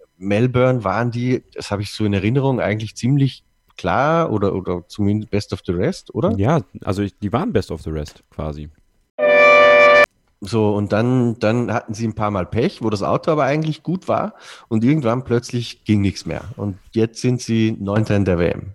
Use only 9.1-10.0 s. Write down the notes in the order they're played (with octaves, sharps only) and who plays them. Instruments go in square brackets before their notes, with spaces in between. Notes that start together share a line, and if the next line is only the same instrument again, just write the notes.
[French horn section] C3 F3 B3 D5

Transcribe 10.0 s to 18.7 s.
So, und dann, dann hatten sie ein paar Mal Pech, wo das Auto aber eigentlich gut war und irgendwann plötzlich ging nichts mehr. Und jetzt sind sie Neunter in der WM.